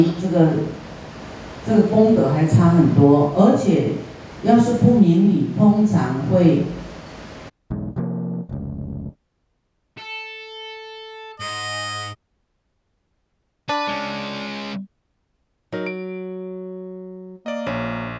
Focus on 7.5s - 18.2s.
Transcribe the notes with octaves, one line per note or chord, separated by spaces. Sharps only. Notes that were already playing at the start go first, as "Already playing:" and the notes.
B1 E2 G#2
C3 F3 A#3
F1 C#2
A4
G#2 D#5
D4 B4
G#3 C#4
F#3 D#4 A#4
D7
A#3 D5 D#5
A#1 C#4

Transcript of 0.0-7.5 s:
这个。这个功德还差很多，而且要是不明理，通常会